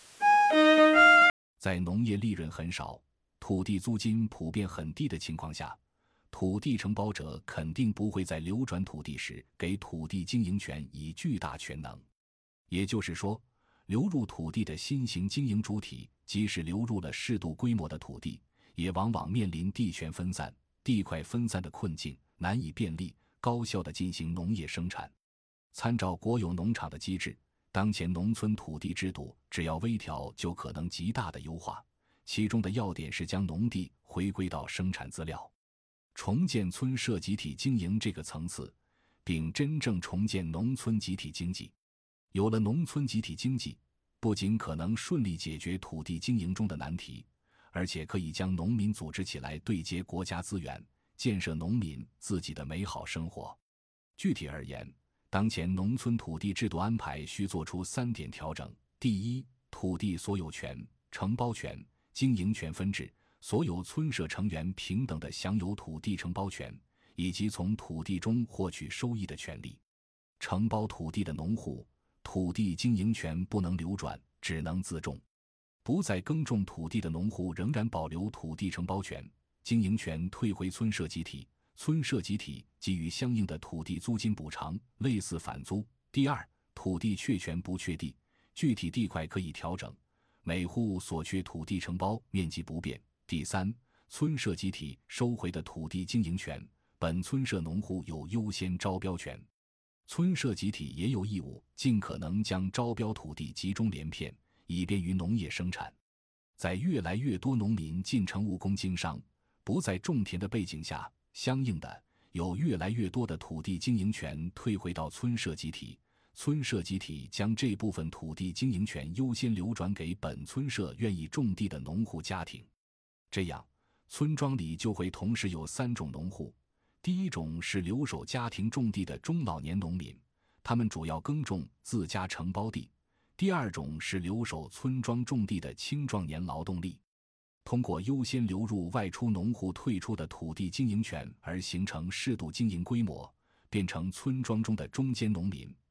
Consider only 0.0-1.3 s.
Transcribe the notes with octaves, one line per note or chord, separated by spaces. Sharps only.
G#5
D#4 D#5
F5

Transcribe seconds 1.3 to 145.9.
在农业利润很少、土地租金普遍很低的情况下，土地承包者肯定不会在流转土地时给土地经营权以巨大权能。也就是说，流入土地的新型经营主体，即使流入了适度规模的土地。也往往面临地权分散、地块分散的困境，难以便利、高效地进行农业生产。参照国有农场的机制，当前农村土地制度只要微调，就可能极大的优化。其中的要点是将农地回归到生产资料，重建村社集体经营这个层次，并真正重建农村集体经济。有了农村集体经济，不仅可能顺利解决土地经营中的难题。而且可以将农民组织起来，对接国家资源，建设农民自己的美好生活。具体而言，当前农村土地制度安排需做出三点调整：第一，土地所有权、承包权、经营权分置，所有村社成员平等的享有土地承包权以及从土地中获取收益的权利。承包土地的农户，土地经营权不能流转，只能自种。不再耕种土地的农户仍然保留土地承包权，经营权退回村社集体，村社集体给予相应的土地租金补偿，类似返租。第二，土地确权不确地，具体地块可以调整，每户所缺土地承包面积不变。第三，村社集体收回的土地经营权，本村社农户有优先招标权，村社集体也有义务尽可能将招标土地集中连片。以便于农业生产，在越来越多农民进城务工经商、不再种田的背景下，相应的有越来越多的土地经营权退回到村社集体，村社集体将这部分土地经营权优先流转给本村社愿意种地的农户家庭。这样，村庄里就会同时有三种农户：第一种是留守家庭种地的中老年农民，他们主要耕种自家承包地。第二种是留守村庄种地的青壮年劳动力，通过优先流入外出农户退出的土地经营权而形成适度经营规模，变成村庄中的中间农民。